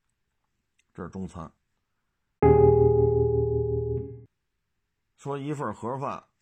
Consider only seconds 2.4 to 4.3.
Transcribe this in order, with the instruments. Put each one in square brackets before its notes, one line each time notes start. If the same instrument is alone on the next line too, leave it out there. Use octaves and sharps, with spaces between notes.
[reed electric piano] D#2 A#2 C#4 G4 G#4